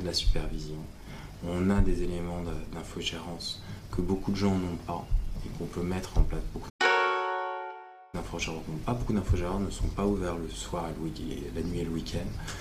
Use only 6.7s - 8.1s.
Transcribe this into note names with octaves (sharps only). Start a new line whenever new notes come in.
F#4 A4 A#4 C#5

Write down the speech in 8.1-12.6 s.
d'infogéreurs n'ont pas. Beaucoup d'infogéreurs ne sont pas ouverts le soir, la nuit et le week-end